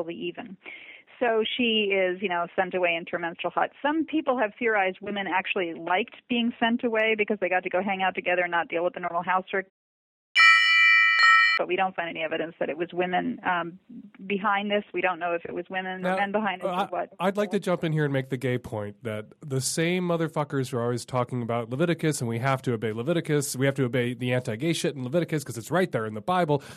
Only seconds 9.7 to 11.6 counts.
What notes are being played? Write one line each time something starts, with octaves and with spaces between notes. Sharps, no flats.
E6 A#6 B6 D7 F#7
E6 A#6